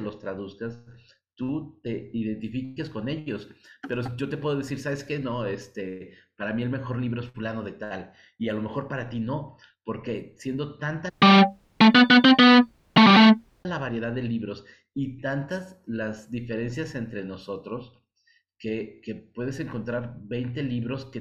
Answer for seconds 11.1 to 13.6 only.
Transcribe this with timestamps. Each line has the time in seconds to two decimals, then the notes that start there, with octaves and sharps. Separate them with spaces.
11.22 G3
11.81 A3
11.95 B3
12.10 B3
12.25 C4
12.39 B3
12.97 A3
13.07 G3
13.16 A3